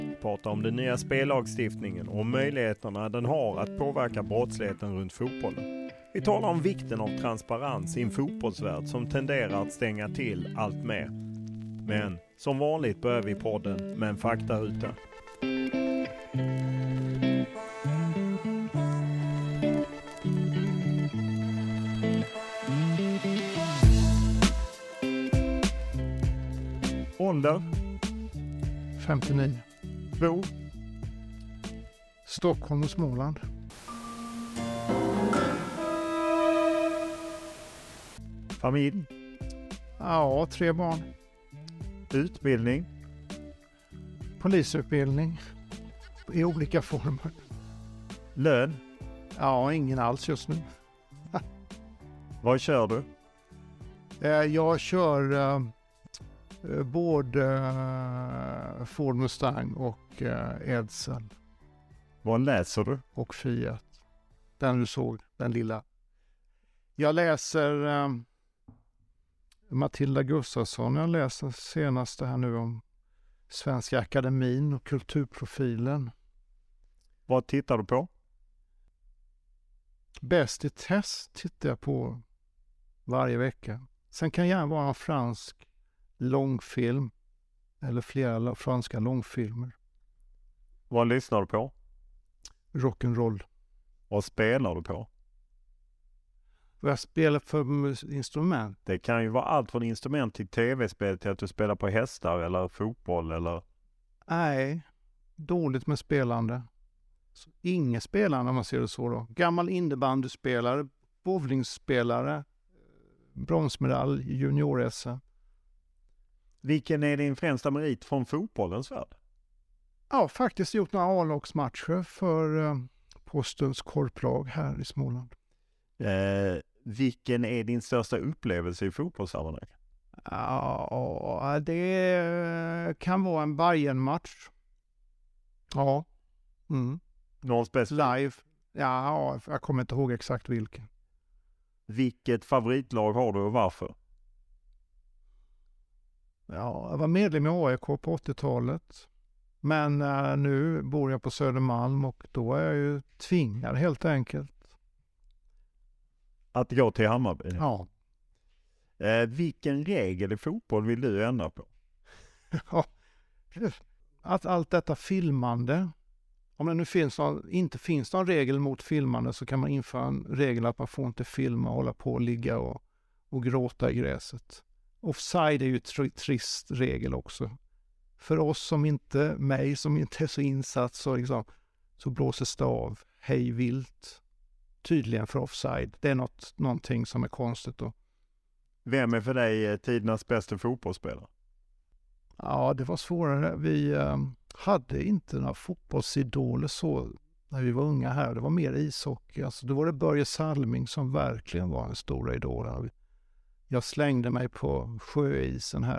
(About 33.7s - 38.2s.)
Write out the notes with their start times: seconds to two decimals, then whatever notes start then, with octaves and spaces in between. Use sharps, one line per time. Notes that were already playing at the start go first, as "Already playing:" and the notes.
33.88 A#3 D6
34.56 A#2 F5
34.89 C2 C4 E4 C5
35.13 G#3 A#3 B3 G#4
35.33 F3 B3 C#4 D4 C5 E6
35.77 E4 D#5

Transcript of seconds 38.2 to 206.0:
Familj? Ja, tre barn. Utbildning? Polisutbildning i olika former. Lön? Ja, ingen alls just nu. Vad kör du? Eh, jag kör eh, eh, både eh, Ford Mustang och eh, Edsel Vad läser du? och Fiat. Den du såg, den lilla. Jag läser eh, Matilda Gustafsson. Jag läser senaste här nu om Svenska Akademin och kulturprofilen. Vad tittar du på? Bäst i test tittar jag på varje vecka. Sen kan det gärna vara en fransk långfilm eller flera franska långfilmer. Vad lyssnar du på? Rock'n'roll. Vad spelar du på? Vad jag spelar för instrument? Det kan ju vara allt från instrument till tv-spel till att du spelar på hästar eller fotboll eller... Nej, dåligt med spelande. Så Inget spelande om man ser det så då. Gammal innebandyspelare, bowlingspelare, bronsmedalj, junior-SM. Vilken är din främsta merit från fotbollens värld? Ja, faktiskt gjort några A-lagsmatcher för eh, Postens korplag här i Småland. Eh, vilken är din största upplevelse i fotbollssammanhang? Ja, det kan vara en Bayern-match. Ja. Mm. Någon specifik? Live. Ja, jag kommer inte ihåg exakt vilken. Vilket favoritlag har du och varför? Ja, jag var medlem i AIK på 80-talet. Men eh, nu bor jag på Södermalm och då är jag ju tvingad helt enkelt. Att gå till Hammarby? Ja. Eh, vilken regel i fotboll vill du ändra på? Ja. Att allt detta filmande, om det nu finns någon, inte finns någon regel mot filmande så kan man införa en regel att man får inte filma och hålla på och ligga och, och gråta i gräset. Offside är ju en trist regel också. För oss som inte, mig som inte är så insatt så, liksom, så blåses det av hej vilt. Tydligen för offside. Det är något, någonting som är konstigt då. Vem är för dig eh, tidernas bästa fotbollsspelare? Ja, det var svårare. Vi eh, hade inte några fotbollsidoler så när vi var unga här. Det var mer ishockey. Alltså, då var det Börje Salming som verkligen var en stora idol. Jag slängde mig på sjöisen här.